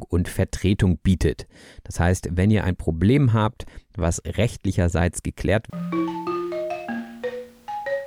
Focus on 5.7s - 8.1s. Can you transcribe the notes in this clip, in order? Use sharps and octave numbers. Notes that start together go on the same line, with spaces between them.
F3
E4
A5
F4
D#5
F5
A#3
B4
G#5
C#5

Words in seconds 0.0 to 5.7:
und Vertretung bietet. Das heißt, wenn ihr ein Problem habt, was rechtlicherseits geklärt